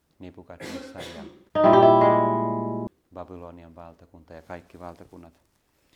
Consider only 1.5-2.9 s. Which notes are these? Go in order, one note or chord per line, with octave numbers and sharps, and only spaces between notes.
D#4
A#2 G3 E4
G4
E4
G#3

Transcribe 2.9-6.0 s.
Babylonian valtakunta ja kaikki valtakunnat